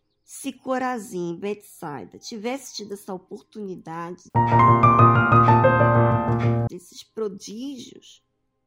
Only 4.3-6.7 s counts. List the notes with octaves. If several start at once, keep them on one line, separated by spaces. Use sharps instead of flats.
A#2 A#5
A#2 A#5
C6
A#2
A#2 D6
A#2 D#6
A#2 F6
A#2 D#6
A#2 A5
A#2 C5
A#2 D5
A#2
A#2
A#2
A#2